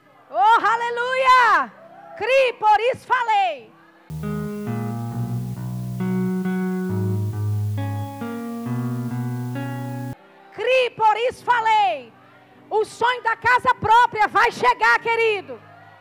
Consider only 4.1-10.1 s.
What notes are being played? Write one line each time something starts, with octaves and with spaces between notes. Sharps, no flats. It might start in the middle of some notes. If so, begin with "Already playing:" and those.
Already playing: D#2
G#3
A#2
B1
B1
F#3
F#3
G#2
G#2
C#4
A#3
B2
B2
C#4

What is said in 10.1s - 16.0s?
Cri, por isso falei. O sonho da casa própria vai chegar, querido.